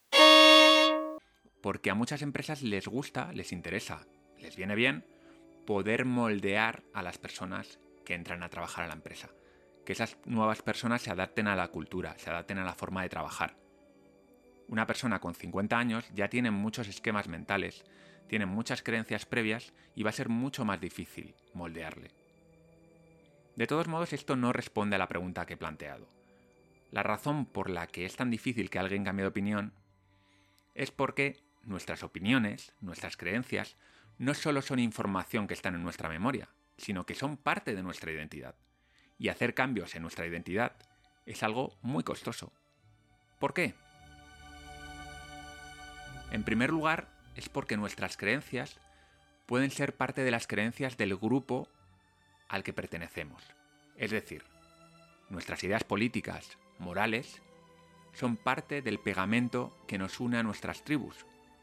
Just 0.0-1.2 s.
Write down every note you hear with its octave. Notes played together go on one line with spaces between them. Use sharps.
D#4 C#5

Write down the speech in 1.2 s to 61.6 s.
porque a muchas empresas les gusta, les interesa, les viene bien poder moldear a las personas que entran a trabajar a la empresa que esas nuevas personas se adapten a la cultura, se adapten a la forma de trabajar. Una persona con 50 años ya tiene muchos esquemas mentales, tiene muchas creencias previas y va a ser mucho más difícil moldearle. De todos modos, esto no responde a la pregunta que he planteado. La razón por la que es tan difícil que alguien cambie de opinión es porque nuestras opiniones, nuestras creencias, no solo son información que están en nuestra memoria, sino que son parte de nuestra identidad y hacer cambios en nuestra identidad es algo muy costoso. ¿Por qué? En primer lugar, es porque nuestras creencias pueden ser parte de las creencias del grupo al que pertenecemos. Es decir, nuestras ideas políticas, morales, son parte del pegamento que nos une a nuestras tribus.